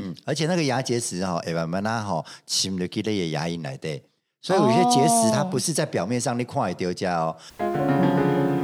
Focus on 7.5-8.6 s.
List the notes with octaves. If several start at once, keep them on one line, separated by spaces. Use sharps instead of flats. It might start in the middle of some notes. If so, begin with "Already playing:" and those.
G#3 F4
D3
C#4
C#3
F3 F#3
D3 G#4
C#4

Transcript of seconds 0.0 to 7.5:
嗯，而且那个牙结石哈，慢慢慢哈，侵入去那些牙龈来的，所以有些结石它不是在表面上你看会丢家哦，